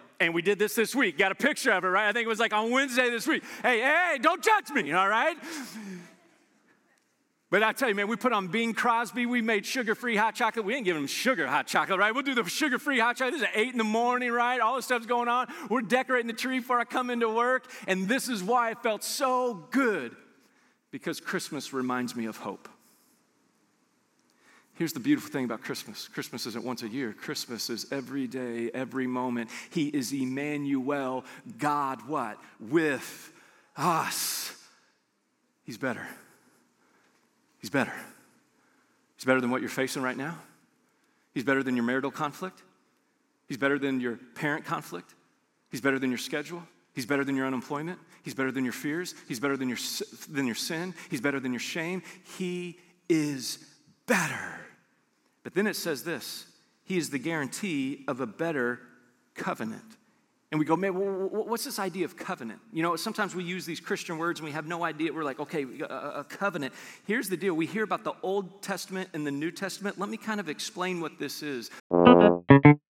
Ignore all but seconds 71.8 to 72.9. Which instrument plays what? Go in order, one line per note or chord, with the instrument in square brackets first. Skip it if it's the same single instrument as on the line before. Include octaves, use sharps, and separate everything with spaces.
[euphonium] F2
[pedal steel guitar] B3
G#3
C#3
D3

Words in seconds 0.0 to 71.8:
and we did this this week. Got a picture of it, right? I think it was like on Wednesday this week. Hey, hey, don't judge me, all right? But I tell you, man, we put on Bing Crosby. We made sugar-free hot chocolate. We didn't give them sugar hot chocolate, right? We'll do the sugar-free hot chocolate. This is eight in the morning, right? All this stuff's going on. We're decorating the tree before I come into work, and this is why it felt so good, because Christmas reminds me of hope. Here's the beautiful thing about Christmas Christmas isn't once a year, Christmas is every day, every moment. He is Emmanuel, God, what? With us. He's better. He's better. He's better than what you're facing right now. He's better than your marital conflict. He's better than your parent conflict. He's better than your schedule. He's better than your unemployment. He's better than your fears. He's better than your, than your sin. He's better than your shame. He is better. But then it says this He is the guarantee of a better covenant. And we go, man, what's this idea of covenant? You know, sometimes we use these Christian words and we have no idea. We're like, okay, a, covenant. Here's the deal we hear about the Old Testament and the New Testament. Let me kind of explain what this is.